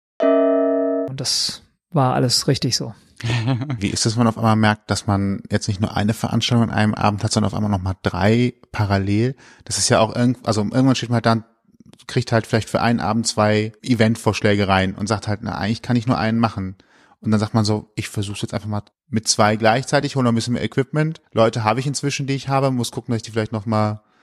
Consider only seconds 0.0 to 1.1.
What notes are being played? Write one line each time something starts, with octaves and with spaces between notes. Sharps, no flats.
C#4 A#4 D#5 E5